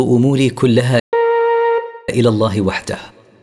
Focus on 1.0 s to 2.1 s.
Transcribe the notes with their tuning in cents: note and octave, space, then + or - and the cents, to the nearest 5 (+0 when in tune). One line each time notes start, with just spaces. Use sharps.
A#4 -5